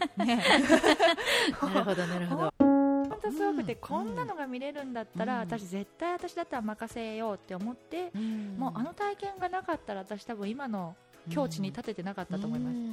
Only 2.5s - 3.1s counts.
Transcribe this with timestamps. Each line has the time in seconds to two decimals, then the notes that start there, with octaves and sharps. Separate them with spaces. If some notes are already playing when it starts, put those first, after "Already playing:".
2.60 C#4